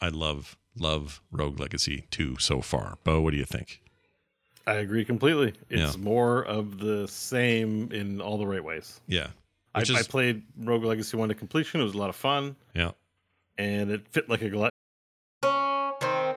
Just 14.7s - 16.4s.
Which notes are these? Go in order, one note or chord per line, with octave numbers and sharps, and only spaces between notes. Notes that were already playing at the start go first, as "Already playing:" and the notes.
C#4
D#3 C4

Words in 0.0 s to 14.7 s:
I love love Rogue Legacy 2 so far. Bo, what do you think? I agree completely. It's Yeah. more of the same in all the right ways. Yeah, I, Which I played Rogue Legacy 1 to completion. It was a lot of fun. yeah, and it fit like a glove.